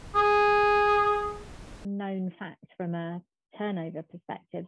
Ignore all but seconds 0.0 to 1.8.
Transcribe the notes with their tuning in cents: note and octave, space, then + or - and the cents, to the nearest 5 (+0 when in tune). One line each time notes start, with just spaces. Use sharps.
G#4 -5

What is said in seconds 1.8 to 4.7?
known fact from a turnover perspective